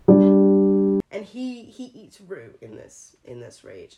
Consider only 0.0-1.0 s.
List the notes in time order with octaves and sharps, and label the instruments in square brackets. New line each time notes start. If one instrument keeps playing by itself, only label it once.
[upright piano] G3 D4 G4 D5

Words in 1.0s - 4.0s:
And he he eats Rue in this in this rage.